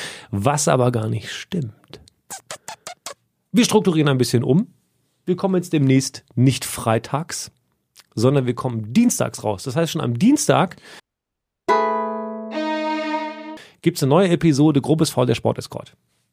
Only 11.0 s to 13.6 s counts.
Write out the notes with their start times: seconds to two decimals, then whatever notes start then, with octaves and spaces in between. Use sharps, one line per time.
11.68 A3 G#4 B4
12.54 D#4